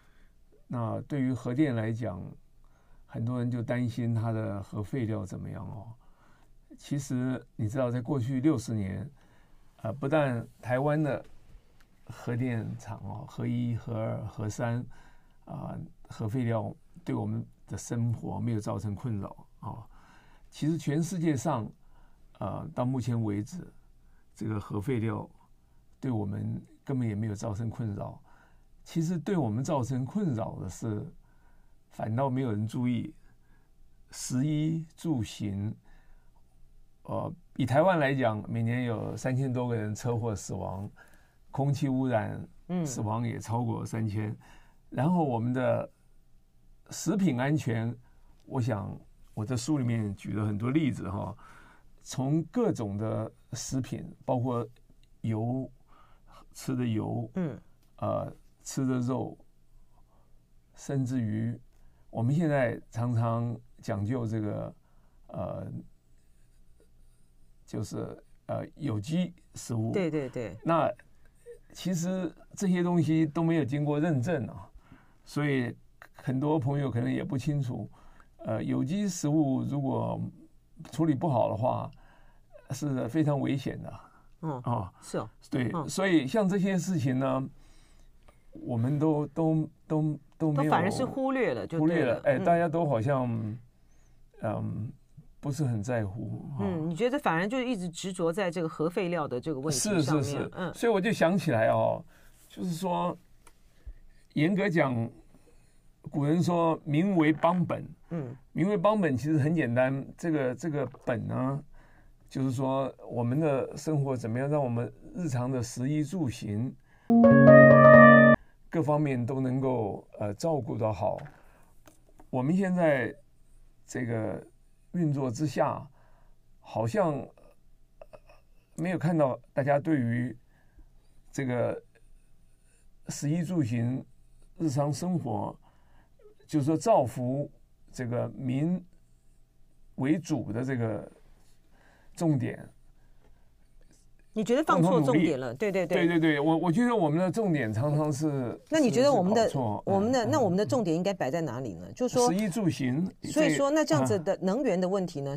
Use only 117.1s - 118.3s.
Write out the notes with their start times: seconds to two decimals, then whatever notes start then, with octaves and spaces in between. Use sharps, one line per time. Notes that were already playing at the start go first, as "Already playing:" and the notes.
Already playing: A#3
117.24 C#5
117.31 C#3
117.47 D#5
117.63 C#3
117.71 D5
117.84 D#5
117.94 A#3 D5